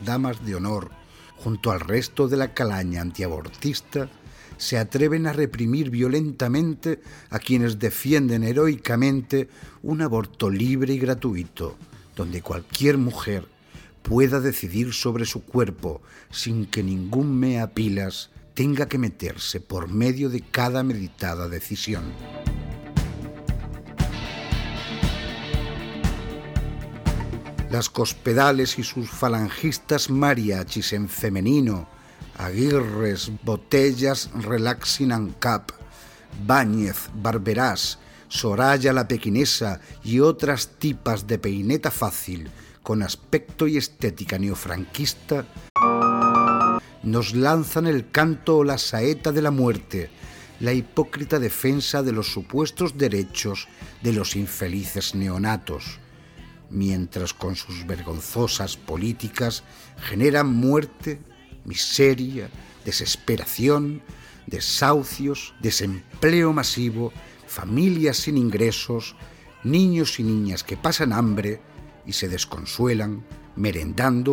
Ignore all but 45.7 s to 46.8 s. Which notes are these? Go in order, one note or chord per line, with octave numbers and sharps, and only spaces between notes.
C#6
A#2 G3 A#3 D6
D#6
D#6
D6
E6
A2 F#3 A#3 D#6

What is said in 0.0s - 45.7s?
damas de honor, junto al resto de la calaña antiabortista, se atreven a reprimir violentamente a quienes defienden heroicamente un aborto libre y gratuito, donde cualquier mujer pueda decidir sobre su cuerpo sin que ningún mea pilas tenga que meterse por medio de cada meditada decisión. Las cospedales y sus falangistas mariachis en femenino, Aguirres, Botellas, Relaxing and Cap, Báñez, Barberás, Soraya la Pequinesa y otras tipas de peineta fácil con aspecto y estética neofranquista,